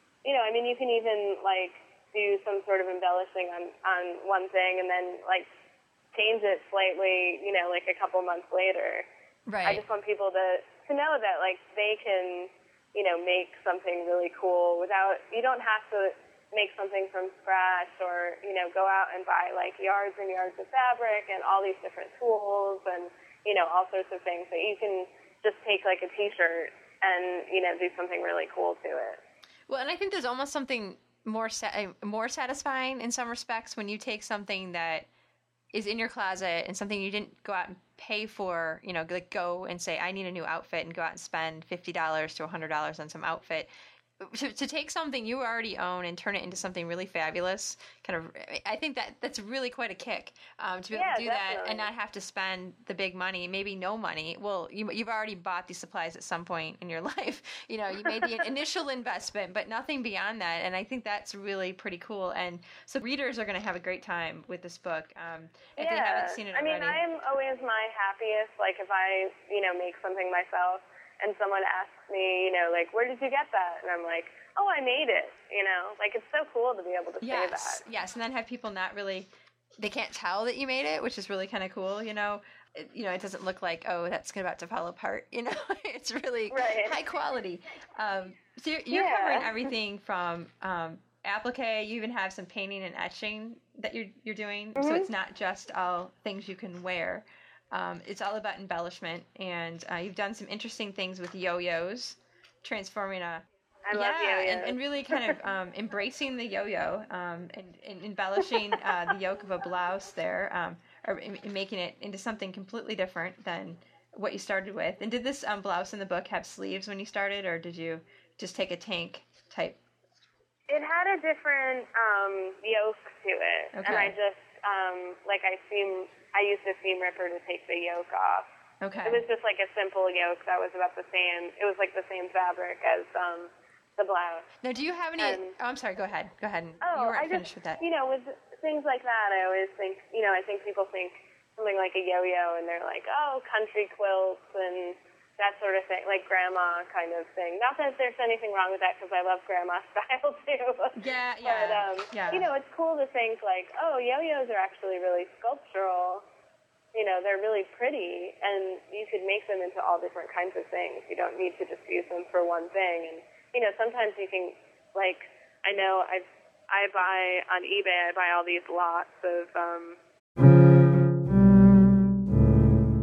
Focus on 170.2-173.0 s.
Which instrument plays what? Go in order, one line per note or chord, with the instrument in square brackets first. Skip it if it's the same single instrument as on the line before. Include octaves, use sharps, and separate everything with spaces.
[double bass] C#3 F3
B1 G3
C#2 A2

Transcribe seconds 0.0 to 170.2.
you know, I mean, you can even like do some sort of embellishing on, on one thing and then like change it slightly, you know, like a couple months later. Right. I just want people to, to know that like they can, you know, make something really cool without, you don't have to make something from scratch or, you know, go out and buy like yards and yards of fabric and all these different tools and, you know, all sorts of things that you can just take like a t-shirt and, you know, do something really cool to it. Well, and I think there's almost something more sa- eh, more satisfying in some respects when you take something that is in your closet and something you didn't go out and pay for, you know, like go and say, I need a new outfit and go out and spend $50 to $100 on some outfit to, to take something you already own and turn it into something really fabulous kind of i think that that's really quite a kick um, to be able to do that and not have to spend the big money maybe no money. Well you, you've already bought these supplies at some point in your life. You know you made the initial investment but nothing beyond that and i think that's really pretty cool and so readers are going to have a great time with this book um, if yeah. they haven't seen it I mean, already. I'm always my happiest, like if I, you know, make something myself and someone asks me, you know, like, where did you get that? And I'm like, oh, I made it, you know? Like, it's so cool to be able to say that. yes and then have people not really they can't tell that you made it which is really kind of cool you know it, you know it doesn't look like oh that's about to fall apart you know it's really Right. high quality um, so you're, you're Yeah. covering everything from um, applique you even have some painting and etching that you're you're doing so Mm-hmm. it's not just all things you can wear um, it's all about embellishment and uh, you've done some interesting things with yo-yos transforming a I love yeah, yo-yos. and, and really kind of um, embracing the yo-yo um, and, and embellishing uh, the yoke of a blouse there, um, or in, in making it into something completely different than what you started with. And did this um, blouse in the book have sleeves when you started, or did you just take a tank type? It had a different um, yoke to it, and I just um, like I seam. I used a seam ripper to take the yoke off. Okay. It was just like a simple yoke that was about the same. It was like the same fabric as um, the blouse. now, do you have any? um, oh, I'm sorry. Go ahead. Go ahead. Oh, you weren't I finished just with that. you know with things like that, I always think you know I think people think something like a yo-yo, and they're like, oh, country quilts and that sort of thing, like grandma kind of thing. Not that there's anything wrong with that because I love grandma style too. Yeah, But yeah, um, yeah. you know, it's cool to think like, oh, yo-yos are actually really sculptural. You know, they're really pretty, and you could make them into all different kinds of things. You don't need to just use them for one thing. And you know, sometimes you can, like, I know I I buy on eBay. I buy all these lots of, um,